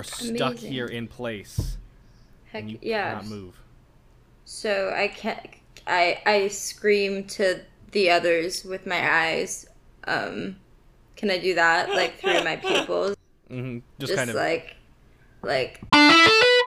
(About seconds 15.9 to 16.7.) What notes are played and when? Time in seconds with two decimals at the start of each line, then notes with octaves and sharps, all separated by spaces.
15.93 D4
16.09 E4
16.26 A4
16.42 B4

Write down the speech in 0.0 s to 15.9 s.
stuck Amazing. here in place. Heck and you yeah. cannot move. So I can I I scream to the others with my eyes. Um, can I do that like through my pupils? hmm Just, Just kind of. like like